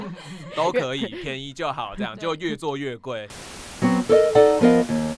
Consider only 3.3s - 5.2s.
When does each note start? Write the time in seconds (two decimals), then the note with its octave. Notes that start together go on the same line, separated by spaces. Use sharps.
3.82 F#3 B3 C4 F#4
4.09 A4 A#4 C#5 D#5
4.35 D#4 A4 D5 F#5
4.61 F3 B3 A#4 D#5 F5
4.89 D#2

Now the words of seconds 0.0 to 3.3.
都可以， 便宜就好，这样就越做越贵。